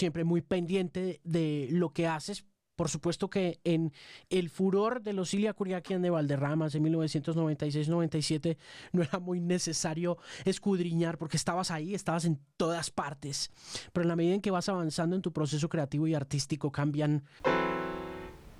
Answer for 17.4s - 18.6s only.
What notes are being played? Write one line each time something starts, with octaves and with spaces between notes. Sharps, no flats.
E3 F#3 C4 A4 B4 C5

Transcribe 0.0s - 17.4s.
siempre, muy pendiente de lo que haces por supuesto que en el furor de los Ilia Curiaquian de Valderramas en 1996-97 no era muy necesario escudriñar porque estabas ahí, estabas en todas partes. Pero en la medida en que vas avanzando en tu proceso creativo y artístico cambian